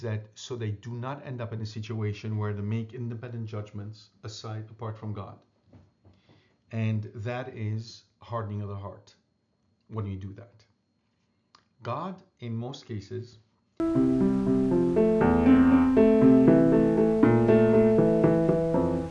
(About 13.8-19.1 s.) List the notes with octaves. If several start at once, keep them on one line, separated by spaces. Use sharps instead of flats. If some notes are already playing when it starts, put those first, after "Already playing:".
Already playing: E4
C3
G3
C3
F3
A3
E2
C4
C4
A3
C3
E3
A3
A3
A#2
A3
A3
E3
E3
E3
F2